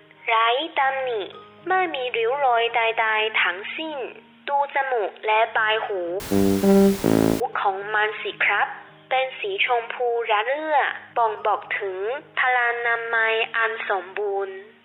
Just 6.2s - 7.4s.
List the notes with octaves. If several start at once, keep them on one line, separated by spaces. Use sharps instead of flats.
G2
G3
A1